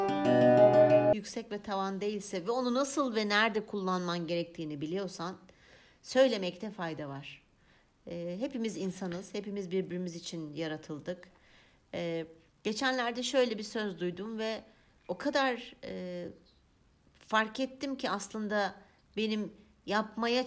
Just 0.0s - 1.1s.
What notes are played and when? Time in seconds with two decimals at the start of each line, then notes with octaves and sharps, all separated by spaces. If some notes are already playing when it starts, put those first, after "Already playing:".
Already playing: G3 G4
0.08 D4
0.25 B2
0.41 B3
0.57 G#3
0.73 D4
0.90 G#3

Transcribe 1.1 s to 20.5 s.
yüksek ve tavan değilse ve onu nasıl ve nerede kullanman gerektiğini biliyorsan söylemekte fayda var. E, hepimiz insanız, hepimiz birbirimiz için yaratıldık. E, geçenlerde şöyle bir söz duydum ve o kadar e, fark ettim ki aslında benim yapmaya